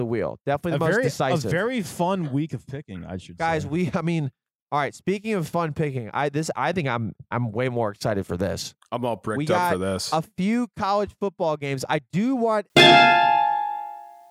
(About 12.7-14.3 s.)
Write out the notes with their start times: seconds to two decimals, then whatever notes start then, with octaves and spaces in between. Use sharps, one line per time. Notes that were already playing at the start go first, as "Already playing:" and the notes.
12.77 F5 G#5 A5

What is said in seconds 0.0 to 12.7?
the wheel. Definitely A the most very decisive. a very fun week of picking. I should Guys, say. we I mean, all right, speaking of fun picking, I this I think I'm I'm way more excited for this. I'm all bricked We up got for this. a few college football games. I do want